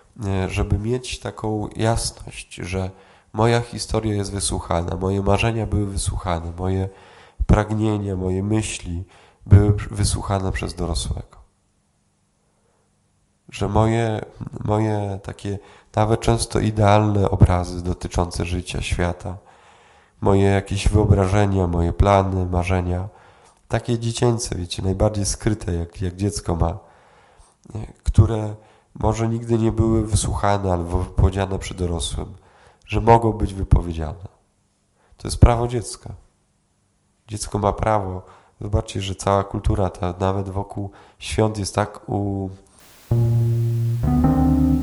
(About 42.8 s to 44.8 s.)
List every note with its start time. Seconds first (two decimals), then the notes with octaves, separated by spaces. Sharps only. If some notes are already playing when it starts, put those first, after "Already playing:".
43.11 A#2
44.03 D2 B3
44.23 D2 D#3 C4 D4